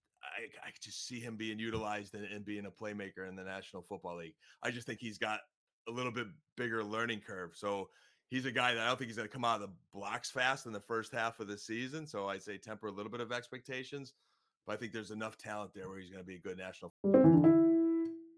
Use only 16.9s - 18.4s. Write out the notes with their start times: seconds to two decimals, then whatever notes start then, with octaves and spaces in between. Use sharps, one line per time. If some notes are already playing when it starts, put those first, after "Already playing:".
17.04 G3
17.14 C4
17.24 E3
17.34 D3
17.44 E4